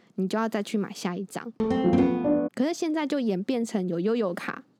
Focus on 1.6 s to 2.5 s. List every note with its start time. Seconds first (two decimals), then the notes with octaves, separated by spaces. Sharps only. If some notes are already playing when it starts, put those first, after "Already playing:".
Already playing: A3
1.70 C4
1.84 F3
1.93 C4
1.98 B3
2.24 D4